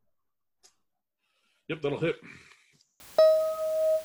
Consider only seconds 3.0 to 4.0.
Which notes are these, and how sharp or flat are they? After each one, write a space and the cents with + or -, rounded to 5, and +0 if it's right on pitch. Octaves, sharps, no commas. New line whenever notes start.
D#5 +25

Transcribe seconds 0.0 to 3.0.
yep, that'll hit.